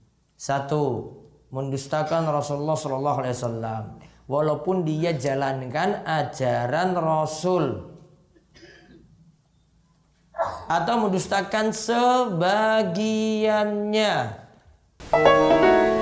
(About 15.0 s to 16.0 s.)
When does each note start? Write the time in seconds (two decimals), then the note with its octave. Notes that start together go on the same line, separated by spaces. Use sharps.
15.13 D#3 E5
15.25 C#5
15.38 D#4
15.50 E4
15.62 A3 F#4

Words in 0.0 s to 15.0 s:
Satu, mendustakan Rasulullah Shallallahu Alaihi Wasallam. Walaupun dia jalankan ajaran Rasul atau mendustakan sebagiannya.